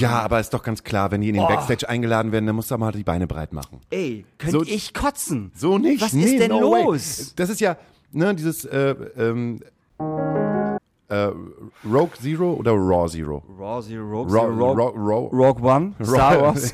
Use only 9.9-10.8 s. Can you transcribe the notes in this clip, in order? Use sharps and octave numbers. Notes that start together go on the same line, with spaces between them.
D#3
C#4
G#3
F#4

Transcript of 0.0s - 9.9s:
Ja, aber ist doch ganz klar, wenn die in den Oh. Backstage eingeladen werden, dann musst du mal die Beine breit machen. Ey, könnte So- ich kotzen? So nicht. Was nee, ist denn no way. los? Das ist ja, ne, dieses äh, ähm,